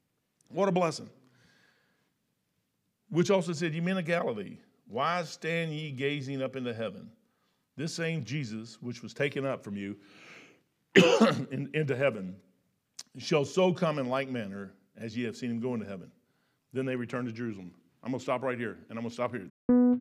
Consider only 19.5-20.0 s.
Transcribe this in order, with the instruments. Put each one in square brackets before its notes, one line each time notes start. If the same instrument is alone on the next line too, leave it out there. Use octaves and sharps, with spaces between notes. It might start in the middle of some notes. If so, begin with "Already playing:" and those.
[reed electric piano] B3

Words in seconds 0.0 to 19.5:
What a blessing. Which also said, Ye men of Galilee, why stand ye gazing up into heaven? This same Jesus, which was taken up from you in, into heaven, shall so come in like manner as ye have seen him go into heaven. Then they returned to Jerusalem. I'm going to stop right here, and I'm going to stop here.